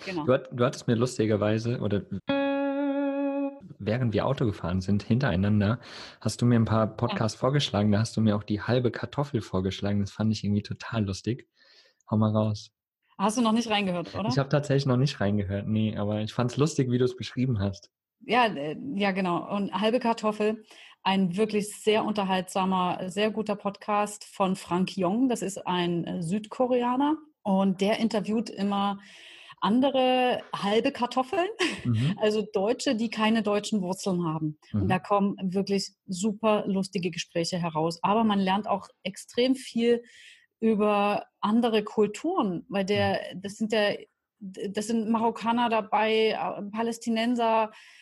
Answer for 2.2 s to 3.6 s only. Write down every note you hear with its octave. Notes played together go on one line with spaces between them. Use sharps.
C#4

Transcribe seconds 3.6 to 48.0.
während wir Auto gefahren sind, hintereinander, hast du mir ein paar Podcasts ja. vorgeschlagen, da hast du mir auch die halbe Kartoffel vorgeschlagen. Das fand ich irgendwie total lustig. Hau mal raus. Hast du noch nicht reingehört, oder? Ich habe tatsächlich noch nicht reingehört, nee, aber ich fand es lustig, wie du es beschrieben hast. Ja, äh, ja, genau. Und halbe Kartoffel, ein wirklich sehr unterhaltsamer, sehr guter Podcast von Frank Jong. Das ist ein äh, Südkoreaner und der interviewt immer andere halbe Kartoffeln, mhm. also Deutsche, die keine deutschen Wurzeln haben. Mhm. Und da kommen wirklich super lustige Gespräche heraus. Aber man lernt auch extrem viel über andere Kulturen, weil der, mhm. das sind ja, das sind Marokkaner dabei, äh, Palästinenser,